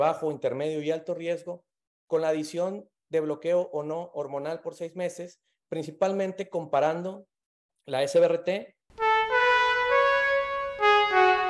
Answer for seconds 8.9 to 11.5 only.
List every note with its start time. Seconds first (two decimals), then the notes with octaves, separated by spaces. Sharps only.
9.00 A4
9.31 B4
9.91 C#5
10.81 G#4
11.12 F#4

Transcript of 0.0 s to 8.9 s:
bajo, intermedio y alto riesgo, con la adición de bloqueo o no hormonal por seis meses, principalmente comparando la SBRT